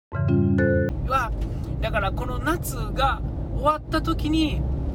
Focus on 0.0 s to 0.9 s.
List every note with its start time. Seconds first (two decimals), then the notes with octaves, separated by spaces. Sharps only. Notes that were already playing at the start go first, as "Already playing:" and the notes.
0.12 F2 G#2 C#3 E3
0.28 G3 C#4 F4
0.58 E2 F4 A4 C5 F#6 A6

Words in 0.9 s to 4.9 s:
は、だからこの夏が終わった時に、